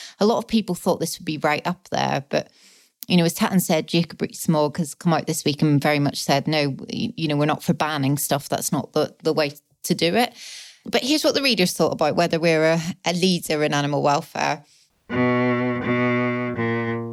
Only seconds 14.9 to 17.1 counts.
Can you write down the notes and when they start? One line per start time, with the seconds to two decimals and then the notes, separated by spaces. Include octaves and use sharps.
15.10 B2
15.82 B2
16.56 A#2